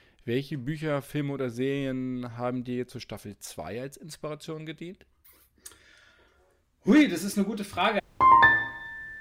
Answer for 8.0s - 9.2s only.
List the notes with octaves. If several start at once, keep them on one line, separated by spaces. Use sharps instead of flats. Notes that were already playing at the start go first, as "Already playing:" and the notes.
C6
A#5
A6